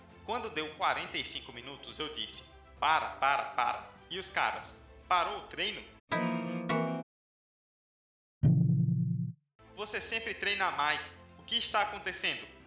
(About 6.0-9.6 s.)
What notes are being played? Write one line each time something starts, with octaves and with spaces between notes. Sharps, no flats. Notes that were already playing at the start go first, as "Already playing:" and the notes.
E3 F3 A#3 D#4 E4
E3 A#3 C4 F#4
A#2 C#3 E3 F3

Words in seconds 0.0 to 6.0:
Quando deu 45 minutos, eu disse: Para, para, para. E os caras: Parou o treino?